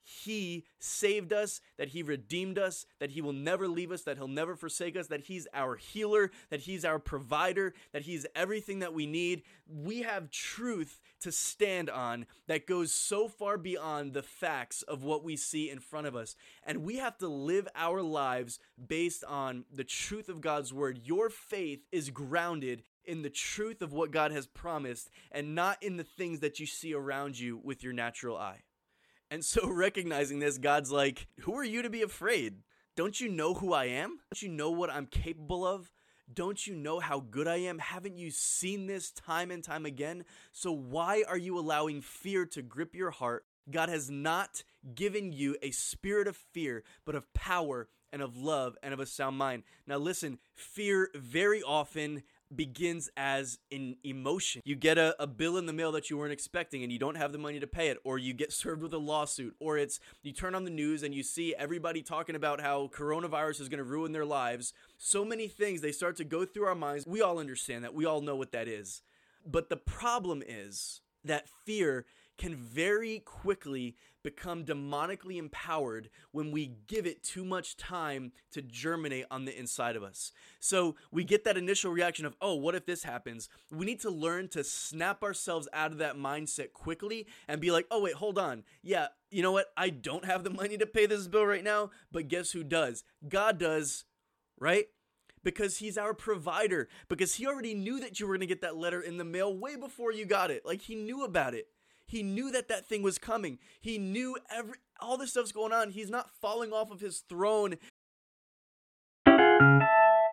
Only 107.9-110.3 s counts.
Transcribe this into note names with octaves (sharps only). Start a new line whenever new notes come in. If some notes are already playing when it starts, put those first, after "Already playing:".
C#4 E4 G4
F4 G#4 F#5
C#3 F6
E5 A5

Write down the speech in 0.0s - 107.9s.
He saved us, that He redeemed us, that He will never leave us, that He'll never forsake us, that He's our healer, that He's our provider, that He's everything that we need. We have truth to stand on that goes so far beyond the facts of what we see in front of us. And we have to live our lives based on the truth of God's word. Your faith is grounded in the truth of what God has promised and not in the things that you see around you with your natural eye. And so, recognizing this, God's like, Who are you to be afraid? Don't you know who I am? Don't you know what I'm capable of? Don't you know how good I am? Haven't you seen this time and time again? So, why are you allowing fear to grip your heart? God has not given you a spirit of fear, but of power and of love and of a sound mind. Now, listen, fear very often begins as an emotion. You get a, a bill in the mail that you weren't expecting and you don't have the money to pay it, or you get served with a lawsuit, or it's you turn on the news and you see everybody talking about how coronavirus is going to ruin their lives. So many things, they start to go through our minds. We all understand that. We all know what that is. But the problem is that fear can very quickly become demonically empowered when we give it too much time to germinate on the inside of us. So we get that initial reaction of, oh, what if this happens? We need to learn to snap ourselves out of that mindset quickly and be like, oh, wait, hold on. Yeah, you know what? I don't have the money to pay this bill right now, but guess who does? God does, right? because he's our provider because he already knew that you were going to get that letter in the mail way before you got it like he knew about it he knew that that thing was coming. He knew every all this stuff's going on. He's not falling off of his throne.